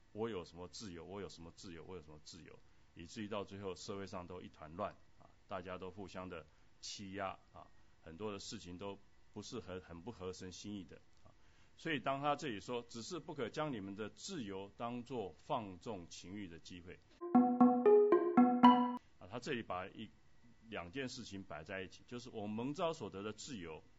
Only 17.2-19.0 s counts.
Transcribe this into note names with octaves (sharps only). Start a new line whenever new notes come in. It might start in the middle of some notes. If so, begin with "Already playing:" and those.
Already playing: F4
B3
B3
G#4
F4
B3
B3 B5